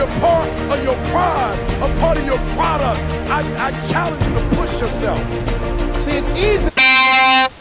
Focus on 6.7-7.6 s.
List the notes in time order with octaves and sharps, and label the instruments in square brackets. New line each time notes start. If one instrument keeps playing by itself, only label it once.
[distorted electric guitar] C5 G5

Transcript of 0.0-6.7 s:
a part of your prize, a part of your product. I, I challenge you to push yourself. See, it's easy